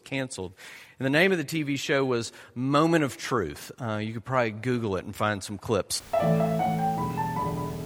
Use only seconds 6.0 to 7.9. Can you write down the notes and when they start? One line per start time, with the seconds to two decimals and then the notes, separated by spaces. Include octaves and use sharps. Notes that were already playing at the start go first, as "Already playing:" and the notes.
6.13 E5
6.20 A2 E3 A3 C#4 D5
6.40 E5
6.58 A2 E3 A3 C#4 F#5
6.78 G5
6.97 E1 E2 D3 G3 B5
7.17 A5
7.36 E1 E2 D3 G3 B5
7.57 B5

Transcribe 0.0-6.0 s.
canceled. And the name of the TV show was Moment of Truth. Uh, you could probably Google it and find some clips,